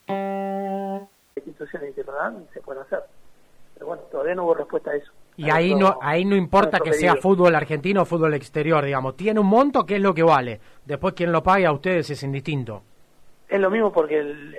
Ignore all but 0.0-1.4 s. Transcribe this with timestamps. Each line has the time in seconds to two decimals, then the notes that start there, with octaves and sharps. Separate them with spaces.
0.09 G3